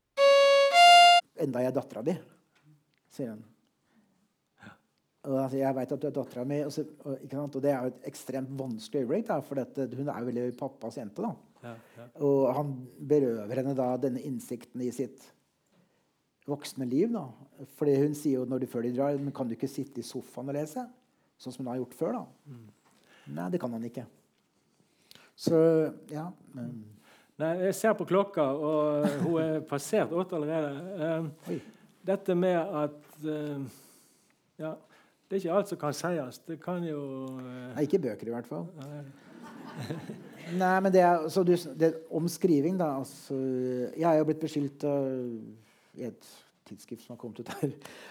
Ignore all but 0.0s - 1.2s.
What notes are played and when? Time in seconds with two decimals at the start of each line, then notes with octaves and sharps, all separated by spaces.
0.18 C#5
0.73 F5